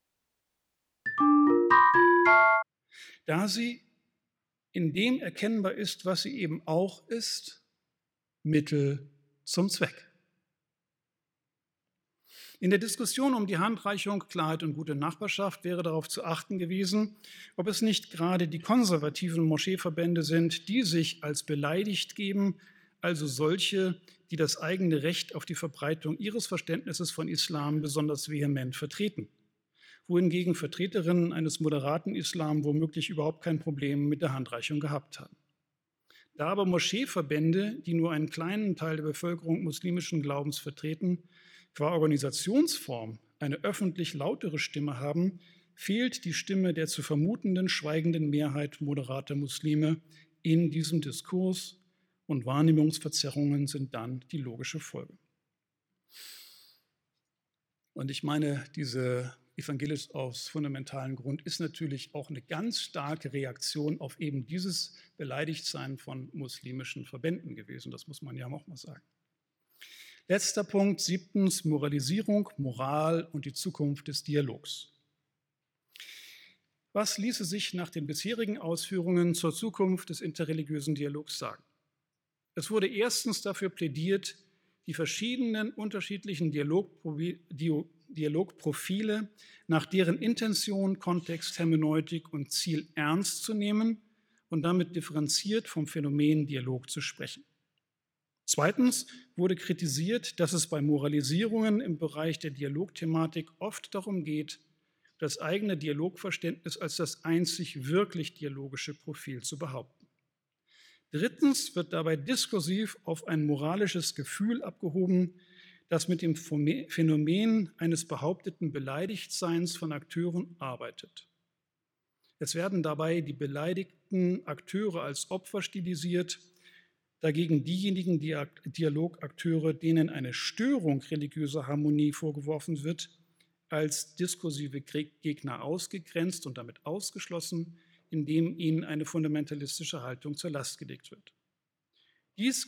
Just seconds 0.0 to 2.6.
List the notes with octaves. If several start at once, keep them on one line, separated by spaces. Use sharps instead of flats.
A6
D4 D6
F4 A#4
B5 C6 D6 D#6 G6 A#6
F4 B5 G#6
E5 A5 C#6 F6 C7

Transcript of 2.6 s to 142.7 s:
da sie in dem erkennbar ist, was sie eben auch ist, Mittel zum Zweck. In der Diskussion um die Handreichung Klarheit und gute Nachbarschaft wäre darauf zu achten gewesen, ob es nicht gerade die konservativen Moscheeverbände sind, die sich als beleidigt geben, also solche, die das eigene Recht auf die Verbreitung ihres Verständnisses von Islam besonders vehement vertreten, wohingegen Vertreterinnen eines moderaten Islam womöglich überhaupt kein Problem mit der Handreichung gehabt haben. Da aber Moscheeverbände, die nur einen kleinen Teil der Bevölkerung muslimischen Glaubens vertreten, qua Organisationsform eine öffentlich lautere Stimme haben, fehlt die Stimme der zu vermutenden schweigenden Mehrheit moderater Muslime in diesem Diskurs und Wahrnehmungsverzerrungen sind dann die logische Folge. Und ich meine, diese evangelisch aus fundamentalen Grund ist natürlich auch eine ganz starke Reaktion auf eben dieses Beleidigtsein von muslimischen Verbänden gewesen. Das muss man ja auch mal sagen. Letzter Punkt, siebtens, Moralisierung, Moral und die Zukunft des Dialogs. Was ließe sich nach den bisherigen Ausführungen zur Zukunft des interreligiösen Dialogs sagen? Es wurde erstens dafür plädiert, die verschiedenen unterschiedlichen Dialogprofile nach deren Intention, Kontext, Hermeneutik und Ziel ernst zu nehmen und damit differenziert vom Phänomen Dialog zu sprechen. Zweitens wurde kritisiert, dass es bei Moralisierungen im Bereich der Dialogthematik oft darum geht, das eigene Dialogverständnis als das einzig wirklich dialogische Profil zu behaupten. Drittens wird dabei diskursiv auf ein moralisches Gefühl abgehoben, das mit dem Phänomen eines behaupteten Beleidigtseins von Akteuren arbeitet. Es werden dabei die beleidigten Akteure als Opfer stilisiert, dagegen diejenigen Dialogakteure, denen eine Störung religiöser Harmonie vorgeworfen wird, als diskursive Gegner ausgegrenzt und damit ausgeschlossen, indem ihnen eine fundamentalistische Haltung zur Last gelegt wird. Dies